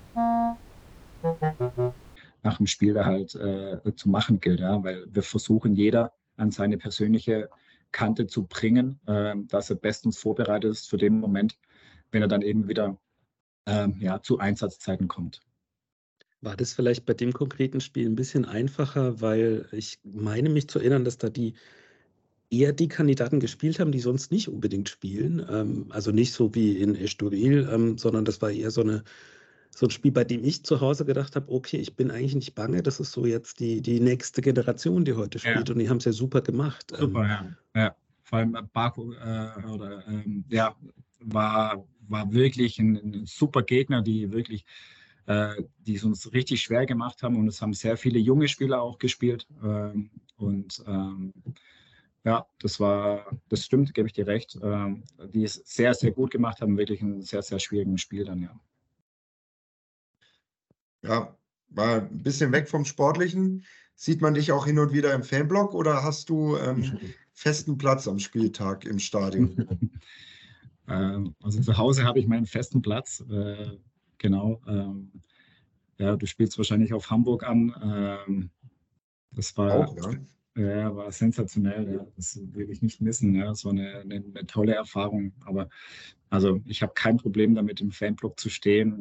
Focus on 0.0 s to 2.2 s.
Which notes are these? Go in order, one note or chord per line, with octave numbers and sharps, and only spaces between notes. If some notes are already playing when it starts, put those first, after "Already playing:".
A#3
E3
D#3
B2
B2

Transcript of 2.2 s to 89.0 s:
nach dem Spiel halt äh, zu machen gilt. Ja? Weil wir versuchen, jeder an seine persönliche Kante zu bringen, äh, dass er bestens vorbereitet ist für den Moment, wenn er dann eben wieder äh, ja, zu Einsatzzeiten kommt. War das vielleicht bei dem konkreten Spiel ein bisschen einfacher, weil ich meine mich zu erinnern, dass da die eher die Kandidaten gespielt haben, die sonst nicht unbedingt spielen. Ähm, also nicht so wie in Estoril, ähm, sondern das war eher so, eine, so ein Spiel, bei dem ich zu Hause gedacht habe, okay, ich bin eigentlich nicht bange, das ist so jetzt die, die nächste Generation, die heute spielt ja. und die haben es ja super gemacht. Super, ähm, ja. ja. Vor allem Baku äh, oder ähm, ja, war, war wirklich ein, ein super Gegner, die wirklich äh, die es uns richtig schwer gemacht haben und es haben sehr viele junge Spieler auch gespielt ähm, und ähm, ja, das war, das stimmt, gebe ich dir recht. Ähm, die es sehr, sehr gut gemacht haben, wirklich ein sehr, sehr schwierigen Spiel dann, ja. Ja, war ein bisschen weg vom Sportlichen. Sieht man dich auch hin und wieder im Fanblock oder hast du ähm, festen Platz am Spieltag im Stadion? ähm, also zu Hause habe ich meinen festen Platz. Äh, genau. Ähm, ja, du spielst wahrscheinlich auf Hamburg an. Ähm, das war. Auch, ja. Ja, war sensationell. Ja. Das will ich nicht missen. Ja. Das war eine, eine, eine tolle Erfahrung. Aber also ich habe kein Problem damit, im Fanblock zu stehen.